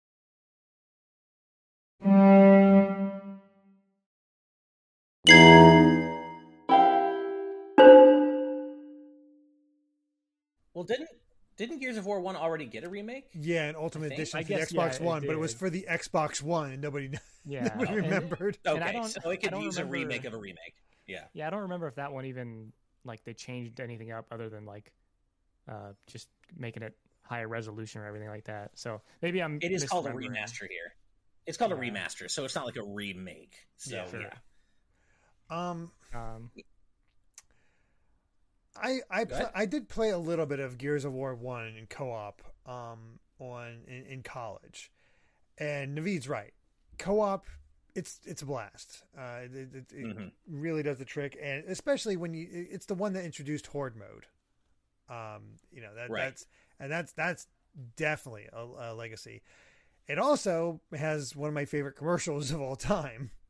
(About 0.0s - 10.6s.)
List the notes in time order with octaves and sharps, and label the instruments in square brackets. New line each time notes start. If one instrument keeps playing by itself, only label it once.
[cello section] G3
[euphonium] E2 [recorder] D#4 [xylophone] G#6 C7 F#7
[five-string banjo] E4 G4 F5
[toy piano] D4 C5